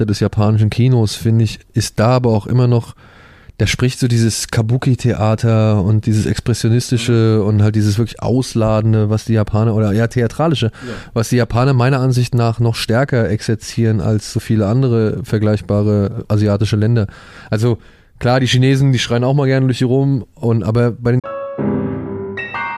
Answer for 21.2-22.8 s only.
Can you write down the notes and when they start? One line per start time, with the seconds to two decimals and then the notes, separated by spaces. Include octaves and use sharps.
21.24 C#5 E6
21.57 G#1 E2 G#2 C#3 E3 G3
22.06 G2
22.37 A#6 E7
22.54 A#5 C#6 D6 F#6 G6 C7